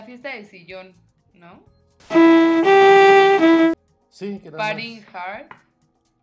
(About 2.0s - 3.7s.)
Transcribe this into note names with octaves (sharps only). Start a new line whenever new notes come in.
E4
G4
E4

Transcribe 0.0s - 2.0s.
fiesta de sillón, ¿no?